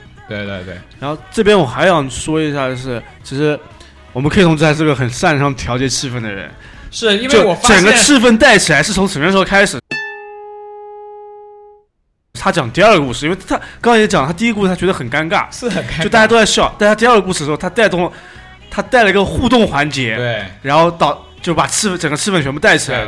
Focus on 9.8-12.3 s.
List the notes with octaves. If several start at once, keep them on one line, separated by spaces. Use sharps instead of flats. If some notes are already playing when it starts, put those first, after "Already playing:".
G#4 A5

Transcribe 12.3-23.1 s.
他讲第二个故事，因为他刚刚也讲，他第一个故事他觉得很尴尬，是很尴尬就大家都在笑。但他第二个故事的时候，他带动了，他带了一个互动环节，对然后导就把气氛整个气氛全部带起来了。